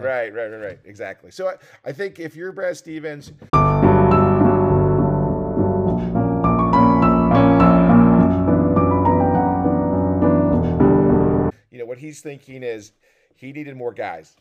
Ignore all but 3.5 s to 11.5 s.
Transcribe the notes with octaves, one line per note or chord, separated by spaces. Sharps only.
G1 D6
G2 F#3
G1 E6
G2 F#3
G1
G2 F#3
G1
G2 F#3
A#1
A#2 A#3 C#4
A#1 D6
C#6
A#2 A#3 C#4 B5
A#1 E6
A#2 A#3 C#4
A#1 E6
A#2 A#3 C#4
F#2
E3 B3 D4
F#2 D6
B5
E3 B3 D4 A#5
G5
F#2 F#5
E3 B3 D4
F#2
E3 B3 D4
E1
E2 D3 G3
E1